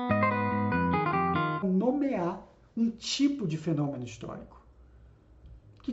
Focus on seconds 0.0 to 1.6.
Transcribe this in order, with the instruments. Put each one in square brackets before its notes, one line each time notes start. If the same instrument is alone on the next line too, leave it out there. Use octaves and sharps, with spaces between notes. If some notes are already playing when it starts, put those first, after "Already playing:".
Already playing: [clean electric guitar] B3
G#2 D#5
C5
B3 B4
G#2
F2 B4
D#3 G#4
F4
F2 G4
D#3 F4